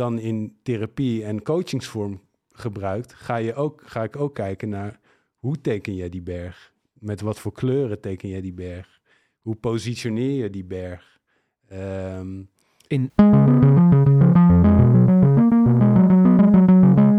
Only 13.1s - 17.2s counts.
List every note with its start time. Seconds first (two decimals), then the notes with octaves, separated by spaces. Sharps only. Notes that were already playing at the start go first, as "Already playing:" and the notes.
13.19 G#3
13.33 C#3
13.48 B3
13.62 C#3
13.77 F3
13.92 C#3
14.06 C#3
14.21 F3
14.35 F3
14.50 F2
14.64 G#3
14.79 B2
14.94 F#3
15.08 F#3
15.23 C#3
15.37 A#3
15.52 A#3
15.66 B2
15.81 G#3
15.96 F#3
16.10 F#3
16.25 B3
16.39 G#3
16.54 F#3
16.68 F#3
16.83 C#3
16.97 G#3